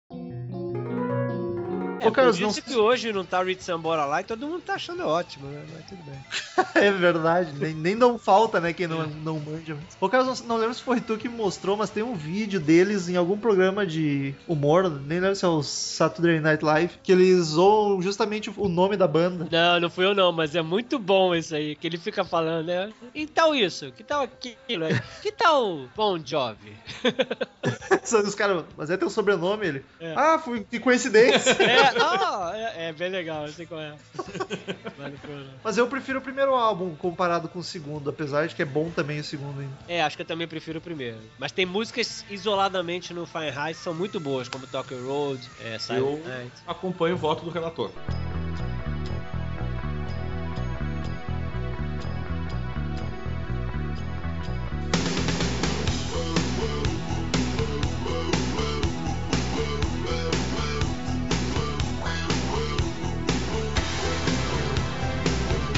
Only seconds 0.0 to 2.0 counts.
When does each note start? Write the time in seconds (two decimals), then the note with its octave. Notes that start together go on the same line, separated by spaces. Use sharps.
0.10 F3 B3 F4
0.30 B2
0.49 F#3 C#4 F4
0.69 B2
0.75 G#4
0.86 F#3 B3 A#4
0.97 B4
1.10 B2 C#5
1.29 F#3 A#3 C#4 F4
1.48 G#2
1.57 F4
1.65 F#4
1.69 F#3 C#4 G#4
1.81 A#4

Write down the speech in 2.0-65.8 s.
Ô, Carlos, por não- que hoje não tá Rich Sambora lá e todo mundo tá achando ótimo, né? Mas tudo bem. É verdade, nem, nem dão falta, né, quem não, não manja. Ô, Carlos, não, não lembro se foi tu que mostrou, mas tem um vídeo deles em algum programa de humor, nem lembro se é o Saturday Night Live, que eles zoam justamente o nome da banda. Não, não fui eu não, mas é muito bom isso aí, que ele fica falando, né? E tal isso, que tal aquilo, é? que tal Bon Jovi? Os caras, mas é teu sobrenome ele? É. Ah, foi, que coincidência. É, é, é bem legal, eu sei qual é. Mas eu prefiro o primeiro álbum comparado com o segundo, apesar de que é bom também o segundo ainda. É, acho que eu também prefiro o primeiro. Mas tem músicas isoladamente no Fahrenheit que são muito boas, como Tokyo Road, é, Silent Eu Night. acompanho o voto do relator.